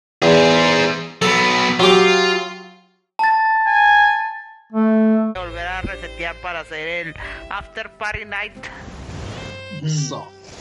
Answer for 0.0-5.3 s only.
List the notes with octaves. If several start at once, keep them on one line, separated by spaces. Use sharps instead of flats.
E2 G#4 C5
F#3 B3 A4
F#3 F4 G4
A5 A6
G#5
A3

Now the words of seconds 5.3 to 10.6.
a volver a resetear para hacer el After Party Night. So.